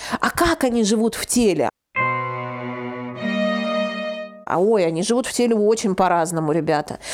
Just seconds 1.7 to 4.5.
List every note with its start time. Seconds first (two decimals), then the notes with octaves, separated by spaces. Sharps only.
1.96 B2 C5
3.18 G3 A#3 D#5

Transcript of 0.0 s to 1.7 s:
а как они живут в теле?